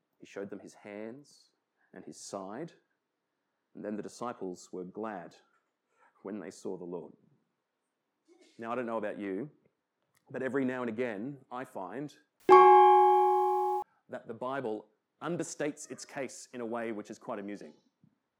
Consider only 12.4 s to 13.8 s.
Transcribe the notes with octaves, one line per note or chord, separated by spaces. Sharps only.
F#4 G#5 C#6